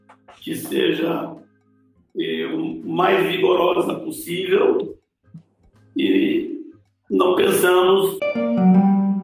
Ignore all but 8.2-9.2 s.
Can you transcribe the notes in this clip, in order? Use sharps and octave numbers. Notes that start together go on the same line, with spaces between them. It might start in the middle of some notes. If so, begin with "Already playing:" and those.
D5
A#3
F#3
G3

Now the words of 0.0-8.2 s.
que seja eh, o mais vigorosa possível e não pensamos